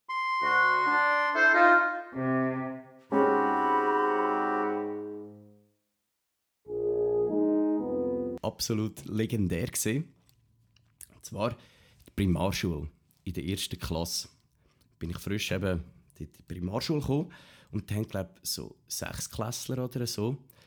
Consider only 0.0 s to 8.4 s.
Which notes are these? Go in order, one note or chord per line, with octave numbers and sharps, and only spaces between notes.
C6
D2 F#4
D4
E4 A4 C5
D#4 F4
C3
G#2 G#3 C4 C#4 F#4 G4 B5
A#1 G#4
G#3 D#4
C2 F2 B3